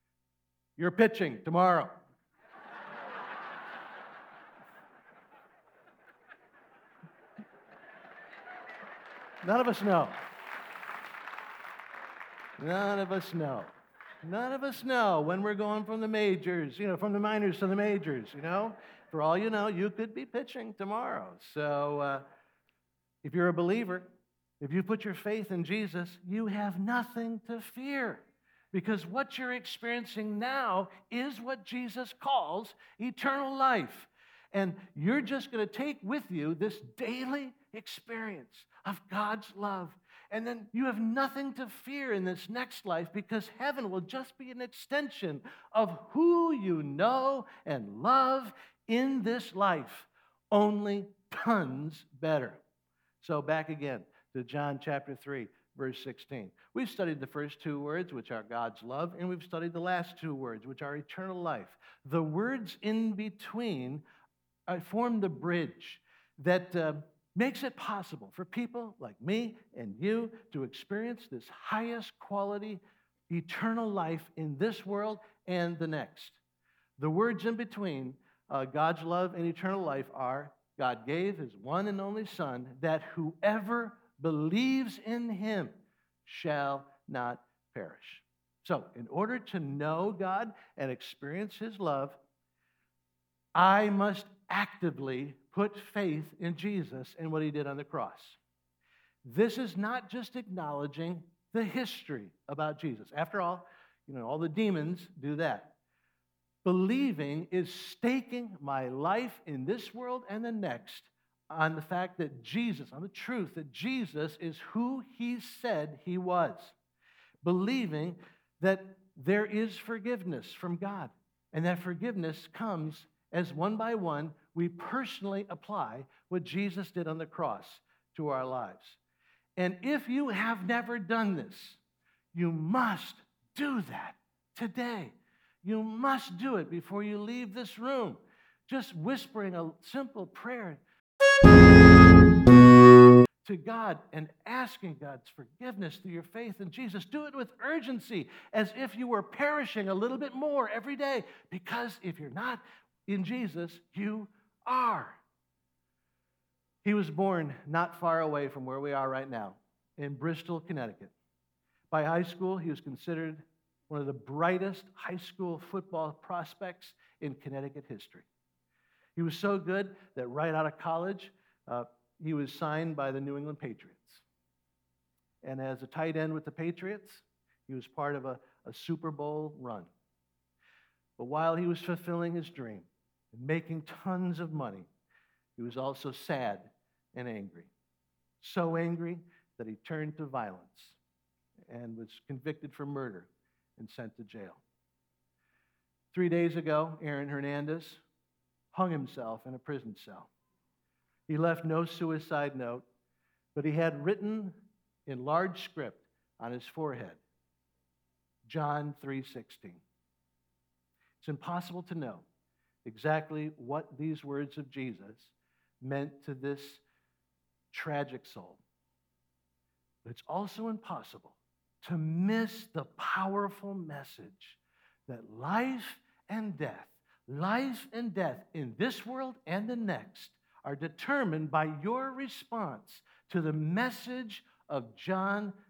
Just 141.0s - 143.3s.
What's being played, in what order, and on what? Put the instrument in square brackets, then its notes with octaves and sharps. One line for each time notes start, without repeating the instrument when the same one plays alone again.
[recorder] C#5
[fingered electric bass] A1 F2 [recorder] G#4
[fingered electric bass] B2 [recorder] F#4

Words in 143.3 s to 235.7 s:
to God and asking God's forgiveness through your faith in Jesus. Do it with urgency, as if you were perishing a little bit more every day, because if you're not in Jesus, you are. He was born not far away from where we are right now, in Bristol, Connecticut. By high school, he was considered one of the brightest high school football prospects in Connecticut history. He was so good that right out of college, uh, he was signed by the New England Patriots. And as a tight end with the Patriots, he was part of a, a Super Bowl run. But while he was fulfilling his dream and making tons of money, he was also sad and angry. So angry that he turned to violence and was convicted for murder and sent to jail. Three days ago, Aaron Hernandez hung himself in a prison cell. He left no suicide note, but he had written in large script on his forehead, John 3:16. It's impossible to know exactly what these words of Jesus meant to this tragic soul. But it's also impossible to miss the powerful message that life and death, life and death in this world and the next are determined by your response to the message of John